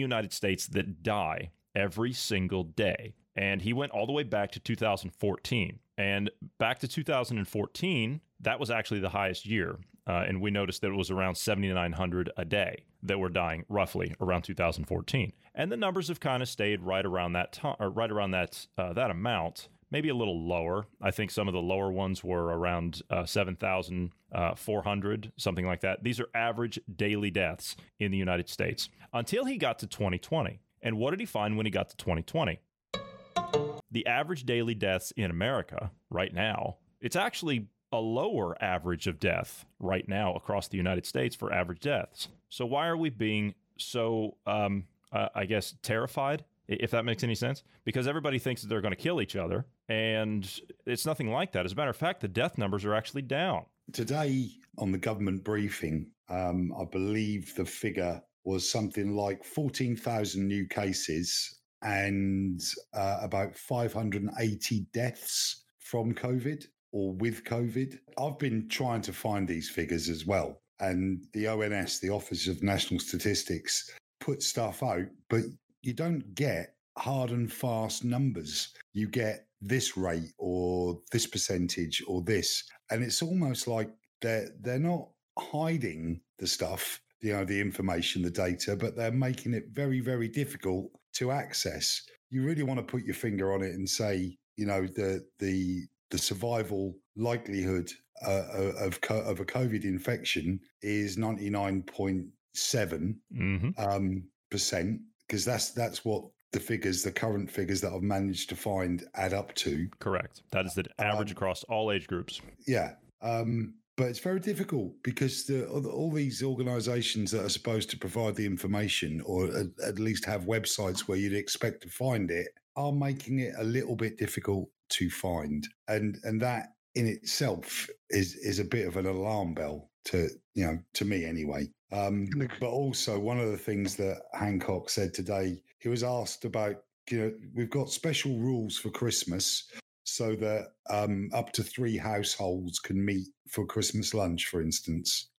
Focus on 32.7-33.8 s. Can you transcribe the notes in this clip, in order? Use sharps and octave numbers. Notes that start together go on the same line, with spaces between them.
C#5
F4
D3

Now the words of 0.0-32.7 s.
United States that die every single day. And he went all the way back to 2014. And back to 2014, that was actually the highest year. Uh, and we noticed that it was around 7,900 a day that were dying, roughly around 2014. And the numbers have kind of stayed right around that time, right around that uh, that amount maybe a little lower. I think some of the lower ones were around uh, 7,400, uh, something like that. These are average daily deaths in the United States until he got to 2020. And what did he find when he got to 2020?